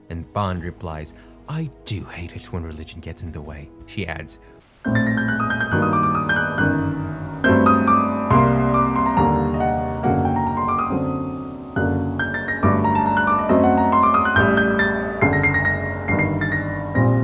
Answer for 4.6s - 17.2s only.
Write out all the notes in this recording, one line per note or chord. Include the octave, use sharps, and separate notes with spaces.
A#1 A2 A3 C4 G6
A6
A#6
G6
F#6
D#6
G6
G6
G2 D#3 F#3 A#3 F#6
D#6
D6
D6
D#6
G6
F#6
G1 F#2 D#3 F#6
G2 F#3 A3 C4 G6
D#6
D6
C2 C3 G3 A#3 C6
D6
C6
A#5
D#2 D3 G3 A#3 A#5
D#5
F#5
F#1 F#2 D3 F#3 A#3 F#5
G5
A#5
A#5
C6
D6
D#6
F#2 D3 F#3 C4
F#1 F#2 D3 F#3 A#3 F#6
G6
A6
A#6
G1 G2 F#3 A3 D6
A#5
A5
A#5
F#6
D6
D#5
F#2 F#3 A3 C4 D#5
F#5
A#5
C6
D6
D#6
F#6
A1 A2 G3 G6
G6
A6
F#1 F#2 D3 C7
A#6
C7
A#6
A#6
G1 G2 D#3 C7
C7
A6
A#6
A#1 A#2 G3 C4 A#6